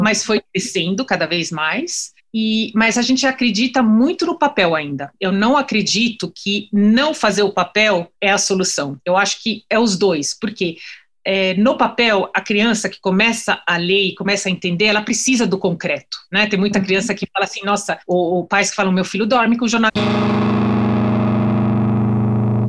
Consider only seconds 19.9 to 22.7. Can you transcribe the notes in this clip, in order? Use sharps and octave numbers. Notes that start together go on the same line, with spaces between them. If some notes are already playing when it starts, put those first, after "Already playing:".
A#2 G#3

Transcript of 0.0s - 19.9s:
mas foi crescendo cada vez mais. E, mas a gente acredita muito no papel ainda. Eu não acredito que não fazer o papel é a solução. Eu acho que é os dois, porque é, no papel, a criança que começa a ler e começa a entender, ela precisa do concreto, né? Tem muita uhum. criança que fala assim, nossa, ou, pais que falam, meu filho dorme com o jornal